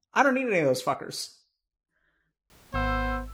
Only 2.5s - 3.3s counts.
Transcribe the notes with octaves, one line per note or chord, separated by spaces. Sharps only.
G#1 B3 C5 E6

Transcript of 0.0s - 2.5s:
I don't need any of those fuckers.